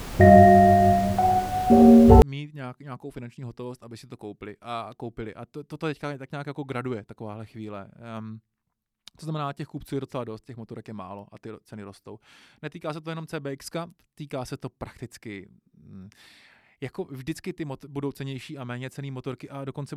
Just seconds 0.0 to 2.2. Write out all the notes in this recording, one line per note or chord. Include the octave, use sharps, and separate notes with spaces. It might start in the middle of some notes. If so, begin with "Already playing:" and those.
G2 G3 F#4 D#5 F5 A#6
F#5
A#3 G4 C#5
B1 G2 A4 F#5 A5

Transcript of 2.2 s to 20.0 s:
mít nějak, nějakou finanční hotovost, aby si to koupili a koupili. A to, to teďka tak nějak jako graduje, takováhle chvíle. Um, to znamená, těch kupců je docela dost, těch motorek je málo a ty ceny rostou. Netýká se to jenom CBX, týká se to prakticky mm, jako vždycky ty mot- budou cenější a méně cený motorky a dokonce